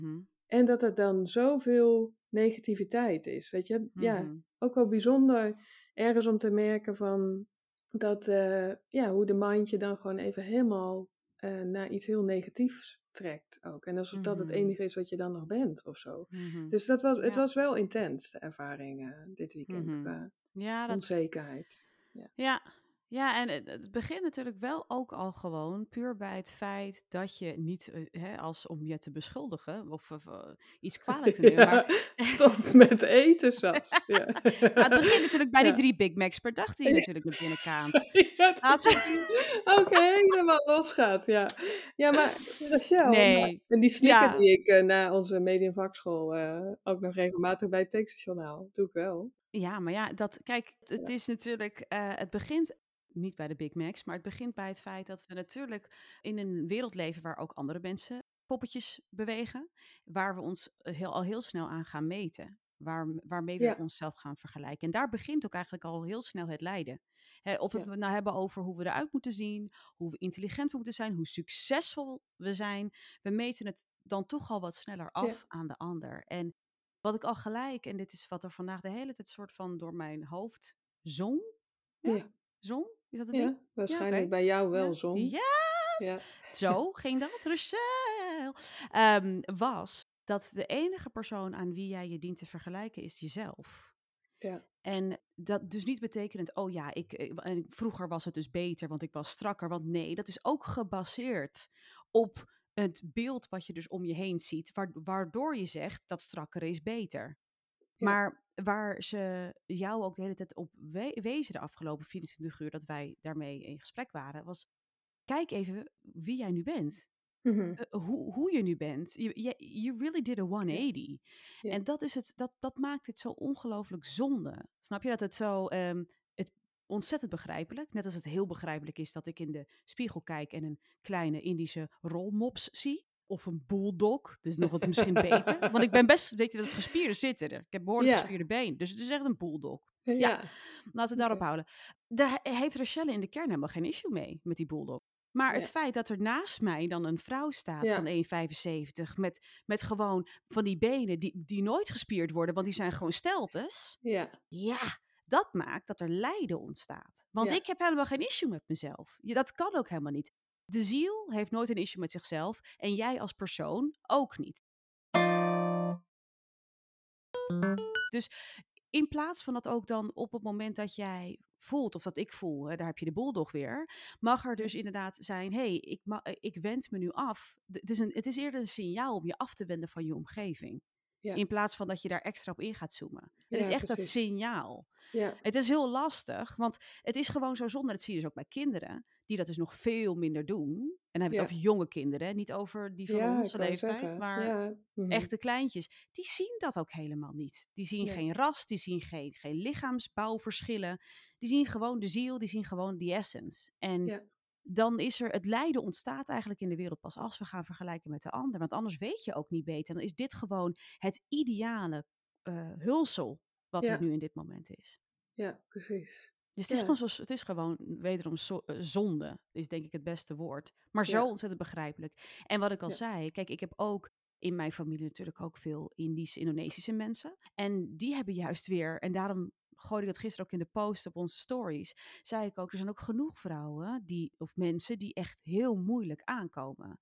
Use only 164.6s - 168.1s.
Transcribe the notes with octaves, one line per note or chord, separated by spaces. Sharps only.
F3 D#4 F4 D5
B4
F3
G3
A4
F#6